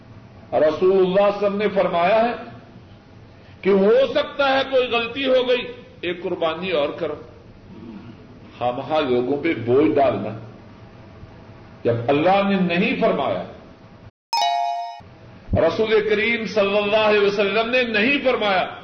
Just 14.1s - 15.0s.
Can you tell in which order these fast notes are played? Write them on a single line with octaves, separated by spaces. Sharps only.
A#5 G#5 F5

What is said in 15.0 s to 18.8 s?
رسول کریم صلی اللہ علیہ وسلم نے نہیں فرمایا،